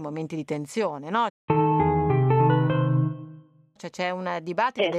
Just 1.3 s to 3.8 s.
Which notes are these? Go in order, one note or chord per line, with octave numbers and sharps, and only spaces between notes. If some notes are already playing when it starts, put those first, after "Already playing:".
D#3 A4
E2 G#4
C3 G4
A4
D#3
B4
C3 C5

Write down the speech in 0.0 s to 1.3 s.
momenti di tensione, no?